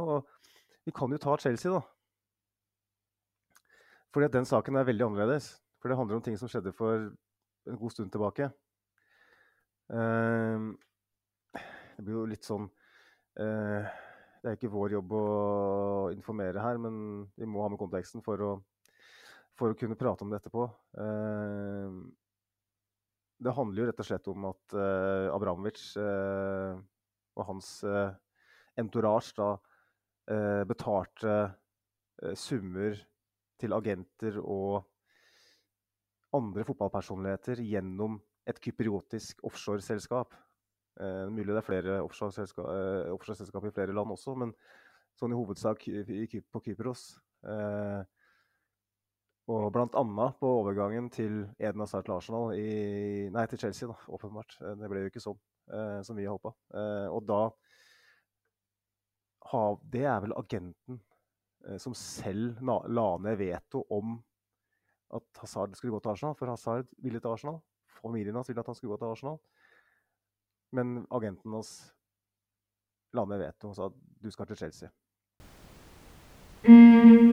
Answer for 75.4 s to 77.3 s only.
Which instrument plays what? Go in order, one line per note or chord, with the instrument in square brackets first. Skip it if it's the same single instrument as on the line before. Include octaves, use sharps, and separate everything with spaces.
[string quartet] A#3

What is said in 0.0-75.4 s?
Og vi kan jo ta Chelsea, da. Fordi at den saken er veldig annerledes. For det handler om ting som skjedde for en god stund tilbake. Uh, det blir jo litt sånn eh, Det er ikke vår jobb å informere her, men vi må ha med konteksten for å, for å kunne prate om det etterpå. Eh, det handler jo rett og slett om at eh, Abramovic eh, og hans entourage da betalte summer til agenter og andre fotballpersonligheter gjennom et kypriotisk offshoreselskap. Eh, mulig det er flere offshoreselskap eh, offshoreselskap i flere land også, men sånn i hovedsak på Kypros. Eh, og blant annet på overgangen til Eden Hazard til Arsenal i, Nei, til Chelsea, da, åpenbart. Eh, Det ble jo ikke sånn eh, som vi håpa. Eh, og da ha, Det er vel agenten eh, som selv na, la ned veto om at Hazard skulle gå til Arsenal, for Hazard ville til Arsenal. Familien hans ville at han skulle gå til Arsenal. Men agenten hans la ned veto og sa at du skal til Chelsea.